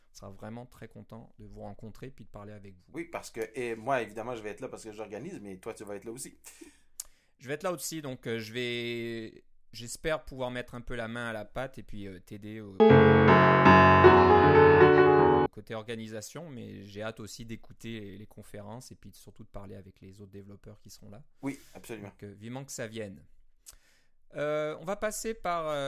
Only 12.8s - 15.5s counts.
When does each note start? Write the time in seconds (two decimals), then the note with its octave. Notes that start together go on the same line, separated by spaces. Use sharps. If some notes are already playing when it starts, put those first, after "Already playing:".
Already playing: A3 G#4
12.90 F#1
13.28 F#2
13.65 F#2
14.04 E2 F#4
14.30 G#4
14.42 D3
14.55 A4
14.80 D3 F#4
14.98 F#4
15.06 G#4
15.19 E2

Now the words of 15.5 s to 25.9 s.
côté organisation, mais j'ai hâte aussi d'écouter les, conférences et puis surtout de parler avec les autres développeurs qui seront là. Oui, absolument. Donc, euh, vivement que ça vienne. on va passer par